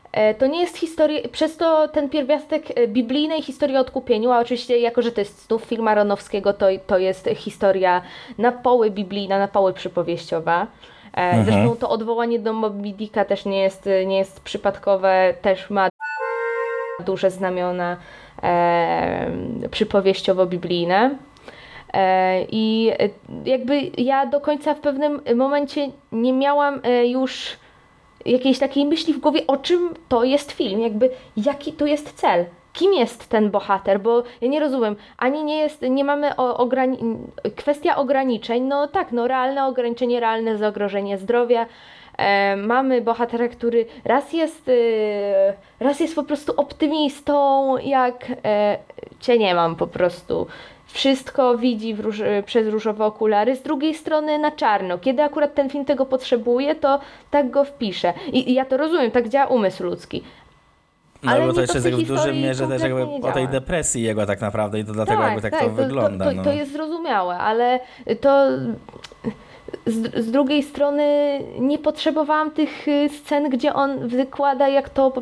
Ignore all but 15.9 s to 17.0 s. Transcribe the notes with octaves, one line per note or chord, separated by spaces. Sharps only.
A5 F#6
A#4 C5